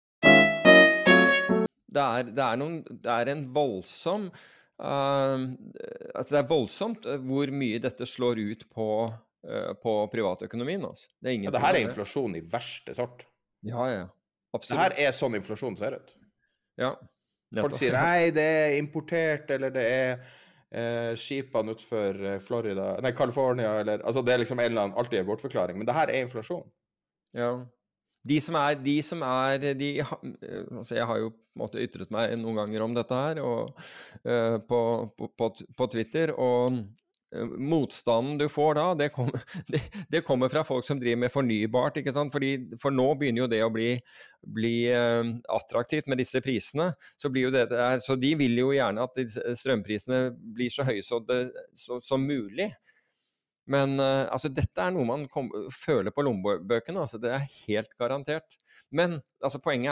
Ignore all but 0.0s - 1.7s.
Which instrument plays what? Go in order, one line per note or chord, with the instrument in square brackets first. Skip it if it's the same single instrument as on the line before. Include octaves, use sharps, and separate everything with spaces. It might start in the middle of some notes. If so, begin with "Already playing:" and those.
[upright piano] D#3 G#3 C#4 F4 [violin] E5
[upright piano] F#3 A#3 C#4 E4 [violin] D#5
[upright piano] F#3 A3 C4 F4 [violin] C#5
[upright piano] F#3 A3